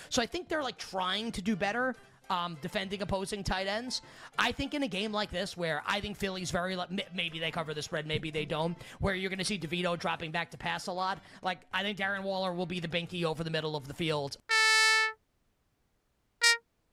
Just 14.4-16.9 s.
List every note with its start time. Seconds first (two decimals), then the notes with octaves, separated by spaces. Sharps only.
14.50 A4
16.42 A#4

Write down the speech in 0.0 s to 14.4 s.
So I think they're like trying to do better um, defending opposing tight ends. I think in a game like this, where I think Philly's very maybe they cover the spread, maybe they don't, where you're going to see DeVito dropping back to pass a lot. Like I think Darren Waller will be the binky over the middle of the field.